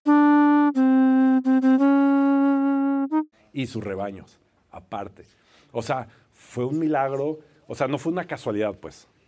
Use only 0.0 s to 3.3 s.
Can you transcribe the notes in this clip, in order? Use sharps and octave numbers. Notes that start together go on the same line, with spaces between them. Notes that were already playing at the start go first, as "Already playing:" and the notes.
D4
C4
C4
C4
C#4
D#4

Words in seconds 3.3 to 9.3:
y sus rebaños, aparte. O sea, fue un milagro, o sea, no fue una casualidad, pues.